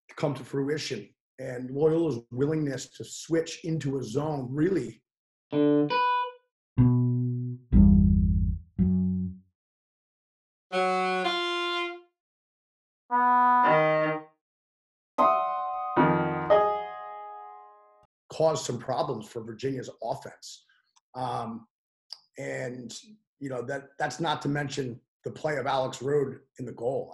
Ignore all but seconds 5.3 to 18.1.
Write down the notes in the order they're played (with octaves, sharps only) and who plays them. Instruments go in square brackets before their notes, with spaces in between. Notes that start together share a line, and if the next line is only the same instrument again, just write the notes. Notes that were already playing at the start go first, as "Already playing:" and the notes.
[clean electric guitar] D3
B4
[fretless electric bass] B2
G1 E2 G2
F#2
[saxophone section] F#3
F4
[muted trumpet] B3
[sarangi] D#3
[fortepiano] E5 [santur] F#5 C6 D#6
[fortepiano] F2 D#3 F3
G#4 D#5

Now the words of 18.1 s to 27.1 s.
caused some problems for Virginia's offense. Um, and you know that that's not to mention the play of Alex Rode in the goal.